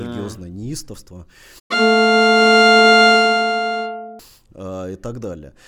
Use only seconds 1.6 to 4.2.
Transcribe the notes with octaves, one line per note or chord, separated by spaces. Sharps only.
A3 F5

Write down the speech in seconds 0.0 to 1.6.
религиозное неистовство